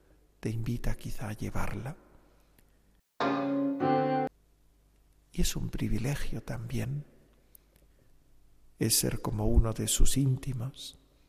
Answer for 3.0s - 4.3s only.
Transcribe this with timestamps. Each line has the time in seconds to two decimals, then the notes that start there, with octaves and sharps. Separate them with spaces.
3.20 C#3 F3 G3 C#4 D4 F4
3.80 D3 B3 C4 D4 F#4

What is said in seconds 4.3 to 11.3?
Y es un privilegio también, es ser como uno de sus íntimos,